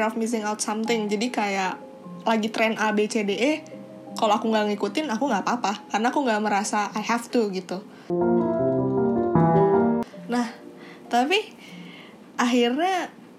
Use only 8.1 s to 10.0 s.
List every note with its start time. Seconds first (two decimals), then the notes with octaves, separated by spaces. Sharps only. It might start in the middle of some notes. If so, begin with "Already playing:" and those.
Already playing: F3
8.21 A#3
8.40 E4
8.59 C3
8.78 G3
8.97 A#3
9.16 F4
9.35 E3
9.54 G3
9.74 A#3